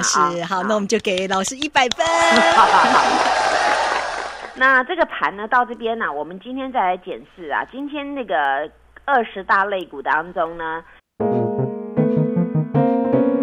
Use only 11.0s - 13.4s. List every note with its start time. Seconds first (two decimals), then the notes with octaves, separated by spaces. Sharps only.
11.20 A2 G#3 A#3
11.31 B2
11.40 A#2
11.58 C3
11.97 D#3 A3 B3
12.17 D#3
12.36 F3
12.55 D#3
12.74 D3 A#3 C4
13.04 C4
13.13 C3 B3 C#4